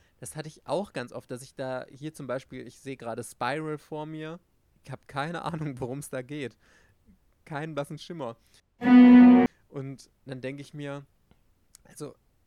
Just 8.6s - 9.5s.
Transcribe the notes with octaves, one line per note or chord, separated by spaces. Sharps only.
A#2 F#3 A#3 B3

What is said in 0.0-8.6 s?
Das hatte ich auch ganz oft, dass ich da hier zum Beispiel, ich sehe gerade Spiral vor mir, ich habe keine Ahnung, worum es da geht. Keinen blassen Schimmer.